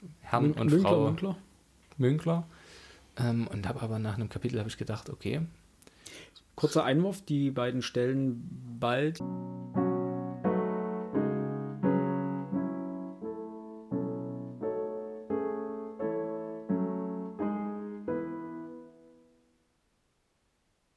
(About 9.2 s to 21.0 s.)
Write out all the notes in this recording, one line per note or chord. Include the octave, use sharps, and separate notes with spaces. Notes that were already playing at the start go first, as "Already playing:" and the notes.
Already playing: B2 F#3 C#4
B2 F#3 C#4 F#4
F#3 A3 D#4 F#4 B4
C#3 G#3 D#4 F#4
C#3 F#3 C#4 G#4 B4
F#3 C#4 E4
A3 E4 A4
B2 F#3 C#4 E4 A4
A3 D#4 F#4 A4 C#5
A3 C#4 G#4 B4
E3 A3 E4 A4 C#5
F#3 A3 C#4
G#3 D#4 G#4
E3 B3 E4 B4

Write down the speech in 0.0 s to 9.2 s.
Herrn und Münkler, Frau Münkler. Münkler. Ähm, und habe aber nach einem Kapitel habe ich gedacht, okay, Kurzer Einwurf, die beiden stellen bald.